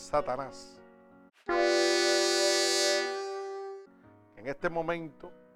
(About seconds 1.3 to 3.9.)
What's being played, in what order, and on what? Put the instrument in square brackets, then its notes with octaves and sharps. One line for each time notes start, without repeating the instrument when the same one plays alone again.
[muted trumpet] B3 [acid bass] F4 [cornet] G4 [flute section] B4 D5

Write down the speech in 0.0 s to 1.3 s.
Satanás.